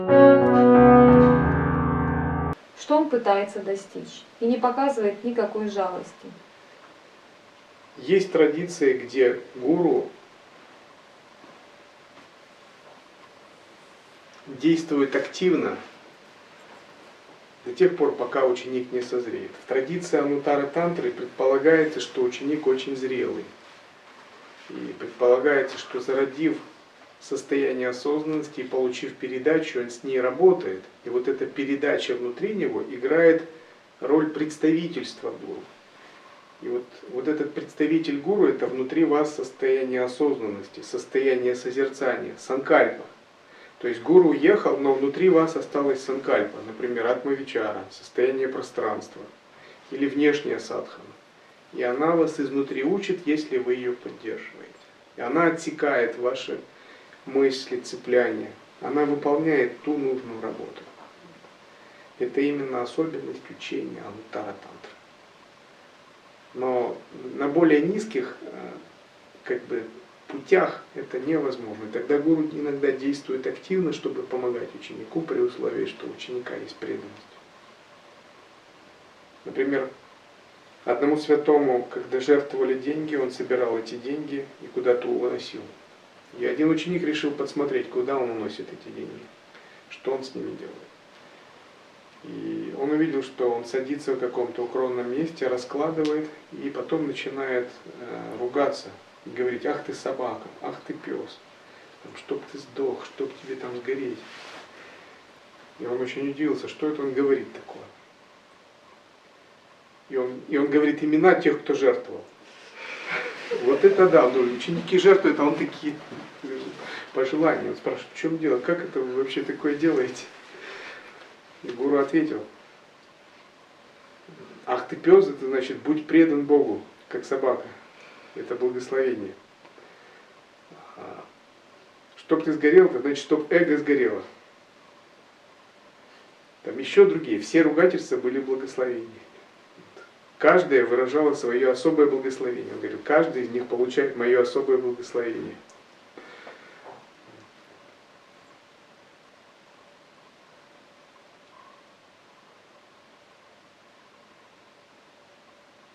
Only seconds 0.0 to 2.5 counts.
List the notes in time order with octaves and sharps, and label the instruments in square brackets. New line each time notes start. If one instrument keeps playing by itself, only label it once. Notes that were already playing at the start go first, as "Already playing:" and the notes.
Already playing: [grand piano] F#3
[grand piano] B2 [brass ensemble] C#4
[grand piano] B2 [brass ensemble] B3
[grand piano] C#2
E2
E1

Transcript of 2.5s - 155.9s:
что он пытается достичь, и не показывает никакой жалости. Есть традиции, где гуру действует активно до тех пор, пока ученик не созреет. В традиции Анутара Тантры предполагается, что ученик очень зрелый. И предполагается, что зародив состояние осознанности и получив передачу, он с ней работает. И вот эта передача внутри него играет роль представительства гуру. И вот, вот этот представитель гуру, это внутри вас состояние осознанности, состояние созерцания, санкальпа. То есть гуру уехал, но внутри вас осталась санкальпа, например, атмавичара, состояние пространства или внешняя садхана. И она вас изнутри учит, если вы ее поддерживаете. И она отсекает ваши мысли, цепляния. Она выполняет ту нужную работу. Это именно особенность учения Анутара Тантра. Но на более низких э, как бы, путях это невозможно. Тогда гуру иногда действует активно, чтобы помогать ученику при условии, что у ученика есть преданность. Например, одному святому, когда жертвовали деньги, он собирал эти деньги и куда-то уносил. И один ученик решил подсмотреть, куда он уносит эти деньги, что он с ними делает. И он увидел, что он садится в каком-то укромном месте, раскладывает, и потом начинает э, ругаться говорить, ах ты собака, ах ты пес, чтоб ты сдох, чтоб тебе там сгореть. И он очень удивился, что это он говорит такое. И он, и он говорит имена тех, кто жертвовал. Вот это да, ну, ученики жертвуют, а он такие пожелания. Он спрашивает, в чем дело, как это вы вообще такое делаете? И гуру ответил, ах ты пес, это значит, будь предан Богу, как собака. Это благословение. Чтоб ты сгорел, это значит, чтоб эго сгорело. Там еще другие, все ругательства были благословения. Каждая выражала свое особое благословение. Он говорит, каждый из них получает мое особое благословение.